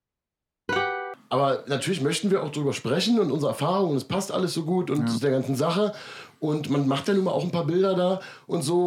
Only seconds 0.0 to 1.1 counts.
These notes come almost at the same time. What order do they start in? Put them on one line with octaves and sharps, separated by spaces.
B4 F#5 G4